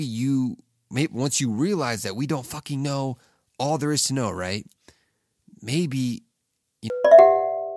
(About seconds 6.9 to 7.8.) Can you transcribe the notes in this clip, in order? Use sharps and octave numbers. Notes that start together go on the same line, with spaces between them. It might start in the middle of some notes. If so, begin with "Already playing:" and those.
Already playing: B4
D5
E5
G4 F#5